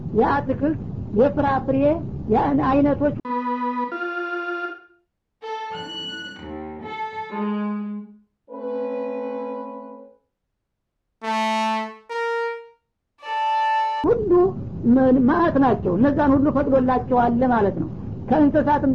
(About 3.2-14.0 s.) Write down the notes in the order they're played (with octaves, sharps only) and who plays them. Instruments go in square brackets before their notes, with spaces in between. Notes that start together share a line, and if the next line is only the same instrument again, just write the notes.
[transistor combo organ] B3
F4
[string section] A4
F#6
D#2
A4
G#3
[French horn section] A3 C4 C#4 B4
[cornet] A3
A#4
[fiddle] A4 D5